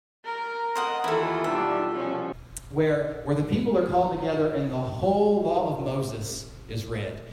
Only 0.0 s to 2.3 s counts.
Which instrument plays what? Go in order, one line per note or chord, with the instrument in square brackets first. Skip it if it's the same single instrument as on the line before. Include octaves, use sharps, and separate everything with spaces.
[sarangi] A#4
[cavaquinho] C5 D#5 F#5
[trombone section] D#2 E3 [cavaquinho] E4 A4 [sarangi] F4
[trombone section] B1 G3 D4 [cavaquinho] E5
[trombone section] C2 B2 F3 [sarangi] C#4